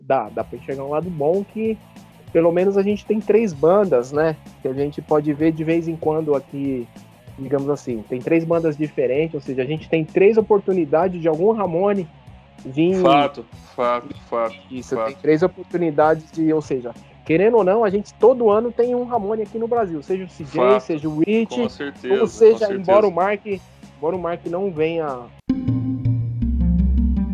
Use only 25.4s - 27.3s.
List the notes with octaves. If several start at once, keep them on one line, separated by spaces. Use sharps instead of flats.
C4
A#2 C4
A#2
C2 A#3
F3
C2 G3
A#3
G3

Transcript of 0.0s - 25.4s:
Dá, dá para enxergar um lado bom que pelo menos a gente tem três bandas, né? Que a gente pode ver de vez em quando aqui, digamos assim. Tem três bandas diferentes, ou seja, a gente tem três oportunidades de algum Ramone vir. Fato, fato, fato. Isso, fato. tem três oportunidades de, ou seja, querendo ou não, a gente todo ano tem um Ramone aqui no Brasil, seja o CJ, Fato. seja o Rich, Com certeza. ou seja, embora o Mark, embora o Mark não venha